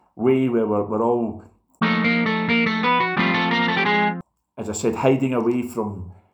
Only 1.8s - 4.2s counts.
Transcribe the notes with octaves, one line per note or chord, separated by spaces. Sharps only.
F3 A3 A#3 D#4 A4
A#3 A#4
A3 A4
A#3 A#4
A3 A4
B3 B4
F#4
F3 G3 A3 C4 F4 G4
A3 A4
A#3 A#4
A3 A4
G4
G#3 G#4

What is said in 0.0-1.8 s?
way where we're, we're all,